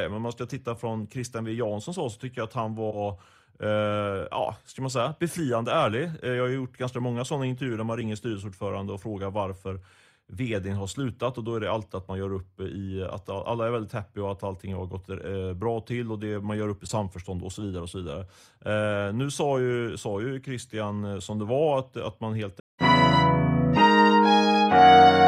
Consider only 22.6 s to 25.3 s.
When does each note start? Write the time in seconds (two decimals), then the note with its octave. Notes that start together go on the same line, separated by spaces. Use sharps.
22.81 E2 C#3 F#3 B3 E4 B5
23.76 G#3 D#4 A#4 A#5
24.23 G#5
24.71 F#2 D#3 F#3 A#3 C#4 F#5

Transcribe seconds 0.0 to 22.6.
sig, men om man ska titta från Christian W Jansson så, så tycker jag att han var Uh, ja, ska man säga, befriande ärlig. Uh, jag har gjort ganska många sådana intervjuer där man ringer styrelseordförande och frågar varför vdn har slutat och då är det alltid att man gör upp i att alla är väldigt happy och att allting har gått eh, bra till och det, man gör upp i samförstånd och så vidare. och så vidare. Eh, nu sa ju, sa ju Christian eh, som det var att, att man helt